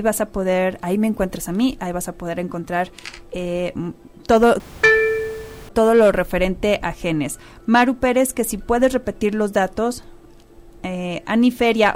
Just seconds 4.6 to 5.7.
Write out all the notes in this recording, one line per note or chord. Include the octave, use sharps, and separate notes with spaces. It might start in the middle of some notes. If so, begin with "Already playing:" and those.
A4 A6 D7